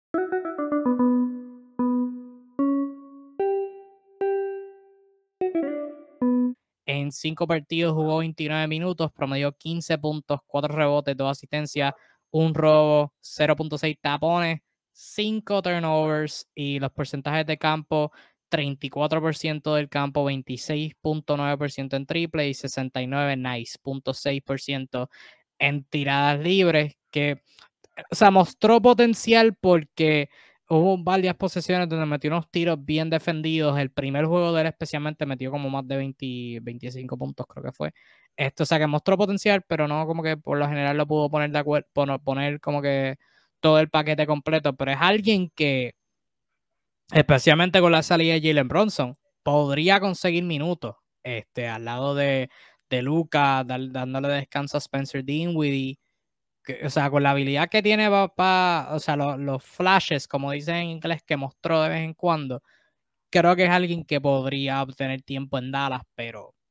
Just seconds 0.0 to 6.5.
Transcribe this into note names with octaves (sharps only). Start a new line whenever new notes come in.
E4
F#4
F#4
E4
D4
D4
B3
B3
B3
C#4
G4
G4
F#4
E4
C#4
D4
B3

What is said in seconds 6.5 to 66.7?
En cinco partidos jugó 29 minutos, promedió 15 puntos, 4 rebotes, 2 asistencias, un robo, 0.6 tapones, 5 turnovers y los porcentajes de campo 34% del campo, 26.9% en triple y 69 nice.6% en tiradas libres, que o sea, mostró potencial porque hubo varias posesiones donde metió unos tiros bien defendidos. El primer juego de él especialmente metió como más de 20, 25 puntos, creo que fue. Esto, o sea, que mostró potencial, pero no como que por lo general lo pudo poner de acuerdo, poner como que todo el paquete completo, pero es alguien que, especialmente con la salida de Jalen Bronson, podría conseguir minutos este, al lado de, de Luca, dándole descanso a Spencer Dinwiddie o sea, con la habilidad que tiene para, o sea, los flashes, como dicen en inglés, que mostró de vez en cuando, creo que es alguien que podría obtener tiempo en Dallas, pero